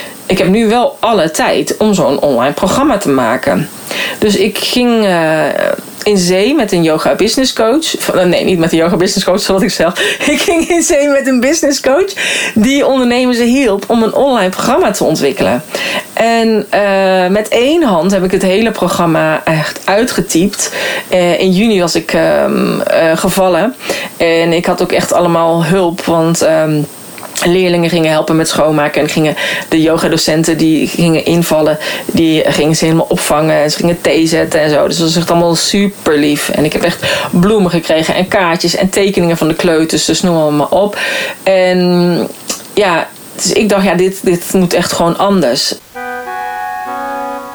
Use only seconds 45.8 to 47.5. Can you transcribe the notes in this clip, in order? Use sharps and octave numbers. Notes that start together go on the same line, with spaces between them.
B3 B4 G5
F#4 G#5
B3 C#4 G#5